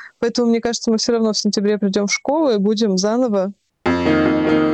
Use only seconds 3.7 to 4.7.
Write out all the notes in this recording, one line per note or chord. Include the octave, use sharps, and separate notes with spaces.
F2
D#3 A#3 D#4
F2
D#3 A#3 D#4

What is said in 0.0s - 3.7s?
Поэтому, мне кажется, мы все равно в сентябре придем в школу и будем заново